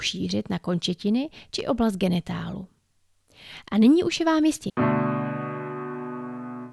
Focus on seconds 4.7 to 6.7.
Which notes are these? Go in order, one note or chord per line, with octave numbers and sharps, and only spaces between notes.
B2 D3 A3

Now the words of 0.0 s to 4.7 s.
šířit na končetiny či oblast genitálu. A nyní už je vám jistě